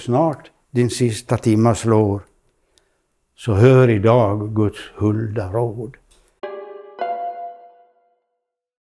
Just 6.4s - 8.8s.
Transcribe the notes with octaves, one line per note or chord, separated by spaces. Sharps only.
G4 G#4 D5
B4 F5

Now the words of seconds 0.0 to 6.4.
snart din sista timma slår. Så hör idag Guds hulda råd.